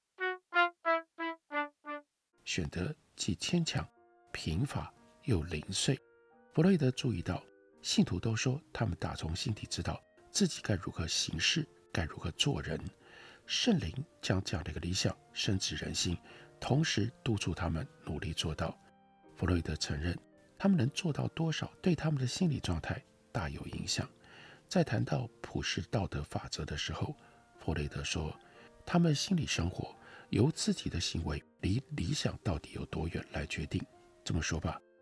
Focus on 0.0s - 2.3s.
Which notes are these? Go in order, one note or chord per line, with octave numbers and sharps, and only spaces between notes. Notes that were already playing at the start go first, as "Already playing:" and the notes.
F#4
F4
E4
E4
D4
D4